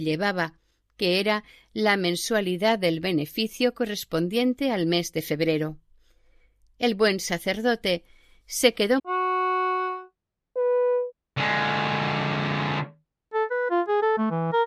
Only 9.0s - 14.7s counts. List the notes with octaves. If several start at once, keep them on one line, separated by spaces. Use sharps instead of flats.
F#4
B4
D3 G#3
A4
B4
F4
G#4
A4
A3
E3
A#4